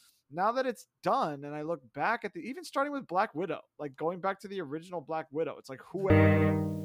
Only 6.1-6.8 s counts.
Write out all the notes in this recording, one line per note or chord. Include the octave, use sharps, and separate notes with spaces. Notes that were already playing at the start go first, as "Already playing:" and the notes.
Already playing: G2 D#3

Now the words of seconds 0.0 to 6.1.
now that it's done and i look back at the even starting with black widow like going back to the original black widow it's like who mm-hmm.